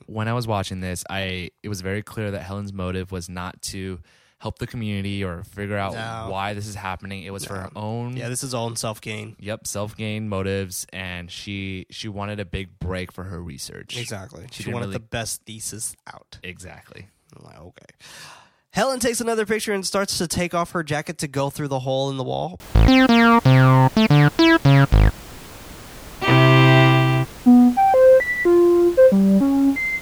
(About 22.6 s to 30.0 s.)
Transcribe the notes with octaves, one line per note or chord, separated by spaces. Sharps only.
A1
C4
A#3
C3
A3
D3
E4
C#3
G#1
C3 E4 G4
B3
G5
C5
B6
F4
C5
G3
C#4
C7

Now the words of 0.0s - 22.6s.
When I was watching this, I it was very clear that Helen's motive was not to help the community or figure out No. why this is happening. It was for her own Yeah, this is all in self gain. Yep, self gain motives, and she she wanted a big break for her research. Exactly. She, didn't wanted really- the best thesis out. Exactly. I'm like, okay. Helen takes another picture and starts to take off her jacket to go through the hole in the wall.